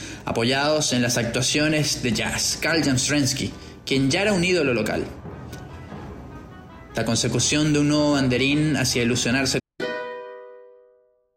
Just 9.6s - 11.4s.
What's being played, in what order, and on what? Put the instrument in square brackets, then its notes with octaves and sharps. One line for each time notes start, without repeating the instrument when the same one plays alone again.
[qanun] G4 B4 D#5